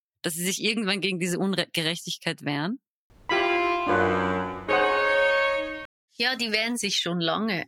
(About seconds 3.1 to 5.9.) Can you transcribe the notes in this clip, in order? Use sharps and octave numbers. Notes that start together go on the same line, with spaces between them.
E4 F4 G4 B5
F#2 D4 F4 B4
D#4 G#4 C5 C#5 F#5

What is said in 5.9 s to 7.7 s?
Ja, die wehren sich schon lange.